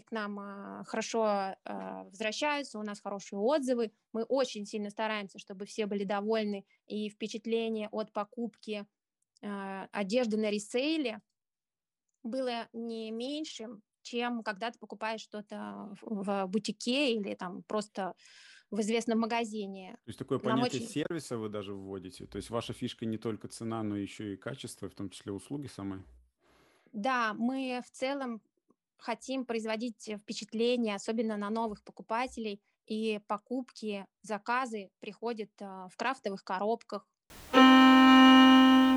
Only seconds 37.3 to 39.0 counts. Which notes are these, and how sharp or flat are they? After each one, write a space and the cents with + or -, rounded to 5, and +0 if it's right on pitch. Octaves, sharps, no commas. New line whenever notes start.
C4 +0 D#4 -30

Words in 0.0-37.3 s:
к нам а, хорошо а, возвращаются, у нас хорошие отзывы. Мы очень сильно стараемся, чтобы все были довольны, и впечатление от покупки а, одежды на ресейле было не меньшим, чем когда ты покупаешь что-то в бутике или там просто в известном магазине. То есть такое понятие очень... сервиса вы даже вводите? То есть ваша фишка не только цена, но еще и качество, в том числе услуги самой? Да, мы в целом хотим производить впечатление, особенно на новых покупателей, и покупки, заказы приходят а, в крафтовых коробках